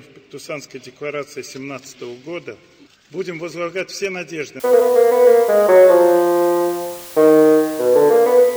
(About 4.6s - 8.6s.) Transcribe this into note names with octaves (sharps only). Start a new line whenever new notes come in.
B3
A#3
B3
A#3
B3
A#3
G#3
F#3
F3
D#3
B2
D3
A#3
B3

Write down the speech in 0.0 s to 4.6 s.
в Пектусанской декларации 17 года, будем возлагать все надежды